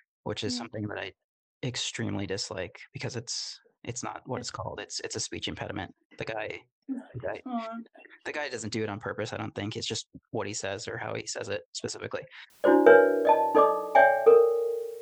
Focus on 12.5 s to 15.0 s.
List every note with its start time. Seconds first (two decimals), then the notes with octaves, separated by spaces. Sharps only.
12.64 D4 E4 F#4 C5 D5
12.86 A#4 B4 C#5 E5 G#5
13.25 D5 D#5 A5
13.55 D#4 A4 D5 D#5 D6
13.95 C#5 D5 E5 G5 G#5
14.26 A4 A#4